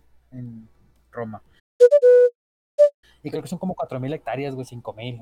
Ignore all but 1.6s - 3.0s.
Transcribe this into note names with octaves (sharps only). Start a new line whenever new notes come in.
B4
D5
B4
D5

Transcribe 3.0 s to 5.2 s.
Y creo que son como 4.000 hectáreas, güey, 5.000.